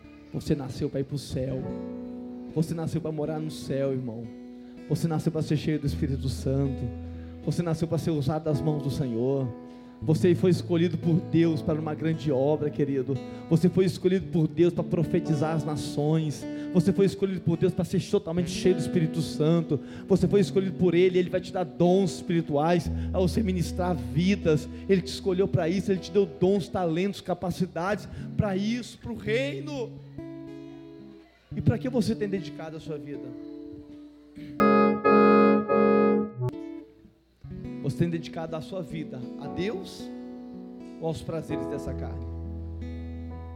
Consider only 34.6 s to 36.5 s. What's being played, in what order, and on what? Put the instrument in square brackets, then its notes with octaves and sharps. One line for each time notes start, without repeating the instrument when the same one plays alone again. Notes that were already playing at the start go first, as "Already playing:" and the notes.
Already playing: [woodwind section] F#2 C#3 G#3 C#4 G#4
F#2 C#3 G#3 C#4 G#4
F#2 C#3 G#3 C#4 G#4
B2